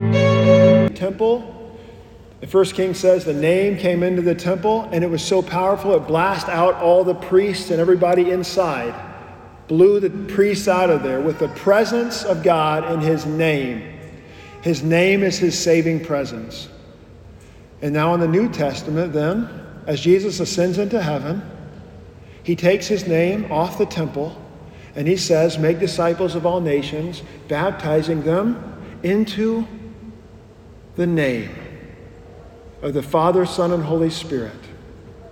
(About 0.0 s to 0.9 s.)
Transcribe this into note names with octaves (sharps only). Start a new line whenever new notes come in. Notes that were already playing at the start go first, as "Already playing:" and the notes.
Already playing: A2 E3 G3
C#5
C#5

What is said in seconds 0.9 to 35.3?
temple. The first king says the name came into the temple, and it was so powerful it blasted out all the priests and everybody inside, blew the priests out of there with the presence of God in his name. His name is his saving presence. And now in the New Testament, then, as Jesus ascends into heaven, He takes his name off the temple and he says, Make disciples of all nations, baptizing them into the name of the Father, Son, and Holy Spirit.